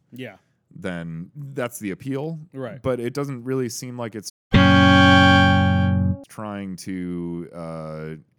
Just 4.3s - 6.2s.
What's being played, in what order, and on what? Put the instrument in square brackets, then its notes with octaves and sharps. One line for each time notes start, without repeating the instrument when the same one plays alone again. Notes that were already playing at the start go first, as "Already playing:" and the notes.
[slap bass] F#2 A#2 C#3 [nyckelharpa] C#4 G5